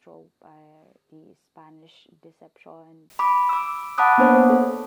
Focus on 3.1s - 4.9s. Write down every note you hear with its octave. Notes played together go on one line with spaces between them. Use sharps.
B5 D6
D6 E6
F#5 A5 B5 D6 D#6 F#6
A#3 B3 D4 C5 C#5 F#5
A4